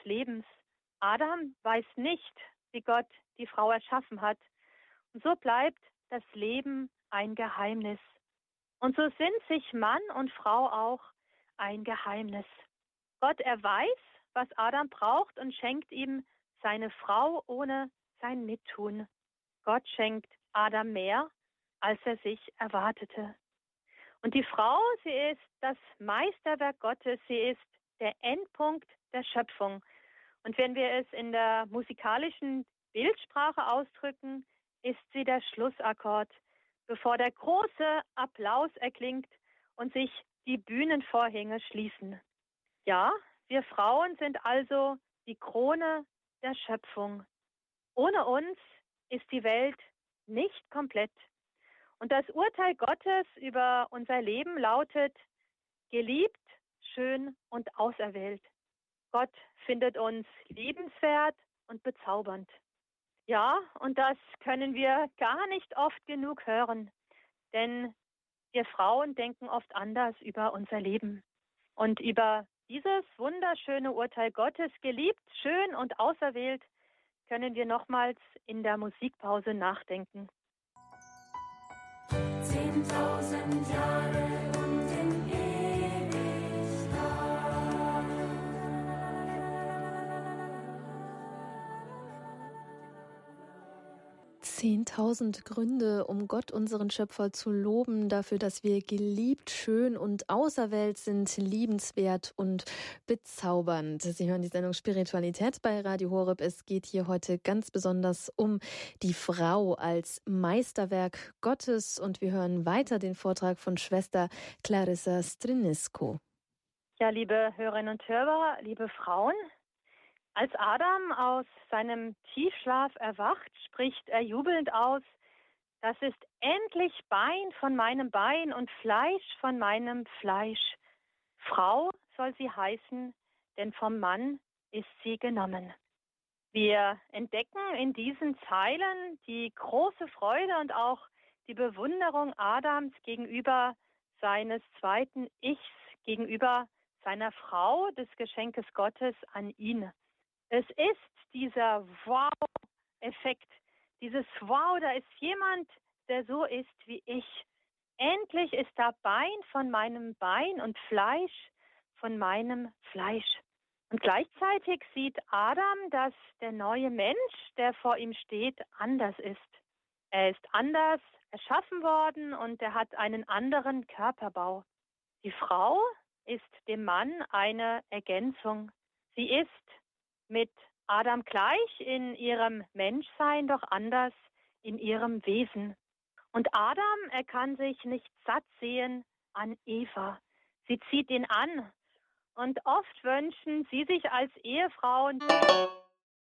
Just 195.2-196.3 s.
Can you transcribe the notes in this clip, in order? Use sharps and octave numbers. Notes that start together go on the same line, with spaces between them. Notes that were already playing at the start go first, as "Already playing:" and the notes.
Already playing: D4
E3 D5
D5
F#3 C#5